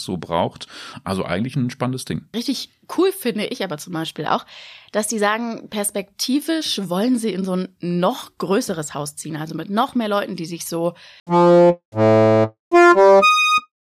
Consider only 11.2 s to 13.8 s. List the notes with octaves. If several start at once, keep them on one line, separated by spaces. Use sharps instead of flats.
F3
A2
F4
G3
D#6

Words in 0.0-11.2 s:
so braucht. Also eigentlich ein spannendes Ding. Richtig cool finde ich aber zum Beispiel auch, dass die sagen, perspektivisch wollen sie in so ein noch größeres Haus ziehen, also mit noch mehr Leuten, die sich so